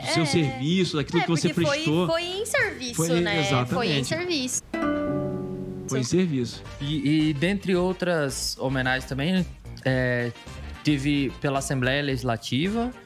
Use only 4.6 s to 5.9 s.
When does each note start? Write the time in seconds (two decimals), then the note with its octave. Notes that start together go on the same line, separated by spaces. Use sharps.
4.74 E4
4.82 F#2 D4
5.07 C#3 G3 C#4 F#4
5.31 F#2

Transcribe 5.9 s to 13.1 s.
Foi em serviço. E, e dentre outras homenagens também, é, tive pela Assembleia Legislativa,